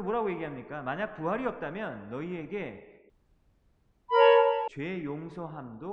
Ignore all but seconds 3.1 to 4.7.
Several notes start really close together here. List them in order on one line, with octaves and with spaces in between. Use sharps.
B5 A#4 C#5 A5